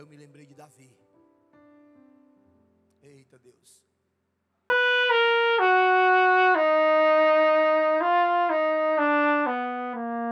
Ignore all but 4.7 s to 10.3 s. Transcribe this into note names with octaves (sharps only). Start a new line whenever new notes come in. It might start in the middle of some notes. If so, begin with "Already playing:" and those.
Already playing: B4
A#4
F#4
D#4
F4
D#4
D4
B3
A#3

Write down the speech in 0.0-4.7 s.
eu me lembrei de Davi. Eita Deus